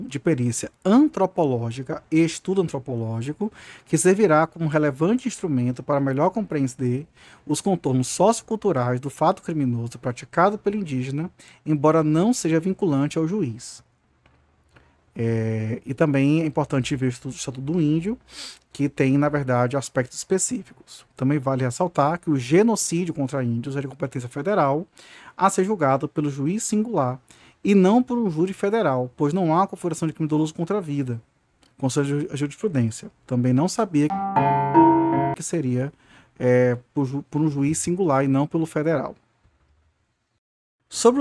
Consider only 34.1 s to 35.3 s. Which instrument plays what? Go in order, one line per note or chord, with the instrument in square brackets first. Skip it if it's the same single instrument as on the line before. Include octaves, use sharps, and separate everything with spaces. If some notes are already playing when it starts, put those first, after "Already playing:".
Already playing: [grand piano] G3 [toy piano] G5
[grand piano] C#3 [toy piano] A5
[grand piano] E3 [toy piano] A#5
[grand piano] C#3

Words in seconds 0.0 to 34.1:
de perícia antropológica e estudo antropológico, que servirá como relevante instrumento para melhor compreender os contornos socioculturais do fato criminoso praticado pelo indígena, embora não seja vinculante ao juiz. É, e também é importante ver o Estatuto do Índio, que tem, na verdade, aspectos específicos. Também vale ressaltar que o genocídio contra índios é de competência federal, a ser julgado pelo juiz singular e não por um júri federal, pois não há configuração de crime doloso contra a vida, conselho a jurisprudência. Também não sabia